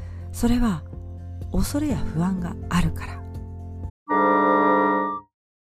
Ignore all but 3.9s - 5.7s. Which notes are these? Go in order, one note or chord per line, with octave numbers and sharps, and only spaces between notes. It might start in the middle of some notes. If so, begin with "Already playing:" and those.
D2 G#2 G3 D4 A#5 D6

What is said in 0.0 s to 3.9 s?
それは恐れや不安があるから。